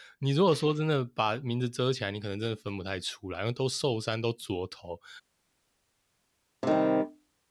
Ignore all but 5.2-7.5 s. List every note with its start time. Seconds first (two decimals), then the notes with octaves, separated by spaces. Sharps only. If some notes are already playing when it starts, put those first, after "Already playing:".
6.63 C3
6.67 D#3
6.71 G3